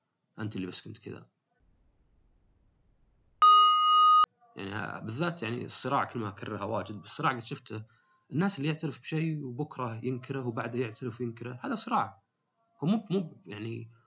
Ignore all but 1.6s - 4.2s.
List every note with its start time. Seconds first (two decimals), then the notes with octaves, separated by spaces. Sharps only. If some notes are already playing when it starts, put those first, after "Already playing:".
3.42 D#6